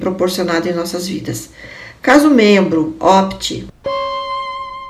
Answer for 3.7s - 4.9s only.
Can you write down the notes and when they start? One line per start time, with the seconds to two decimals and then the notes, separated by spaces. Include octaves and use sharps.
3.86 C#5 C6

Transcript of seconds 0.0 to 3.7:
proporcionado em nossas vidas. Caso o membro opte